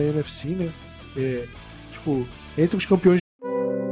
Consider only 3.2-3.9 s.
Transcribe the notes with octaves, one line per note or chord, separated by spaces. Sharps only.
B2 G3 C4 B4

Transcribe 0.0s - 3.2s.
NFC, né? É, tipo, entre os campeões